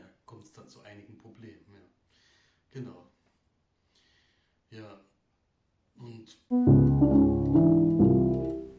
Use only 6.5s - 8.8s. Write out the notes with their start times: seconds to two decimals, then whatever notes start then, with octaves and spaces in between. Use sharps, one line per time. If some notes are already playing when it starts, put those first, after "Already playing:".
Already playing: B3
6.67 C#2
7.01 D4
7.11 G#2 C#4
7.54 E3 D4
7.99 C2 F4